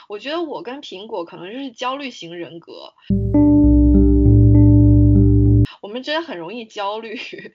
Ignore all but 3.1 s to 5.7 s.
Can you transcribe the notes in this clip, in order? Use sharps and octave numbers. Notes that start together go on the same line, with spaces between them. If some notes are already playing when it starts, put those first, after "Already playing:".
Already playing: B1 A2 G3
D4
B1
G3
A2
D4
B1
G3
A2